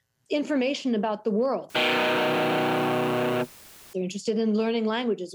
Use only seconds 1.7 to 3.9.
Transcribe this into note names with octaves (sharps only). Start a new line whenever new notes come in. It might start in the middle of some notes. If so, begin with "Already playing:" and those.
B2 D#3